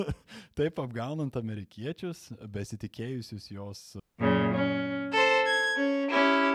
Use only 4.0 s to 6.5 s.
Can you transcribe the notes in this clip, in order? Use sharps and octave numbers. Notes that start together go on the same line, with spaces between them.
F#2 A#2 C#3
C#4
A4 C5
G#6
C#4
C#4 E4 G4